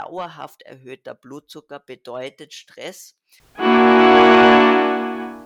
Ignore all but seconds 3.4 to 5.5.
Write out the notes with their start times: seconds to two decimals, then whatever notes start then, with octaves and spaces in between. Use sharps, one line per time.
3.61 A#3 D4 E4 F#4 F#5 G#5